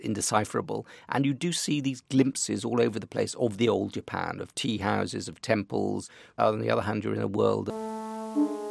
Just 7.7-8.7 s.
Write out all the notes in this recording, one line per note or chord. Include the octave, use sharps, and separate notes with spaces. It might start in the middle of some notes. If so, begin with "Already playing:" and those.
Already playing: A3
G#3 D4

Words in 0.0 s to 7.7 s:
indecipherable. And you do see these glimpses all over the place of the old Japan, of tea houses, of temples. Uh, on the other hand, you're in a world